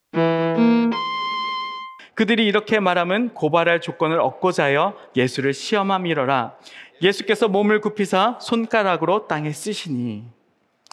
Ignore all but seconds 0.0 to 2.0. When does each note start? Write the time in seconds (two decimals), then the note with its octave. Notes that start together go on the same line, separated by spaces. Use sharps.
0.15 E3
0.56 A#3
0.95 C6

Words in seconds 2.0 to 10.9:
그들이 이렇게 말하면 고발할 조건을 얻고자 하여 예수를 시험함이러라. 예수께서 몸을 굽히사 손가락으로 땅에 쓰시니.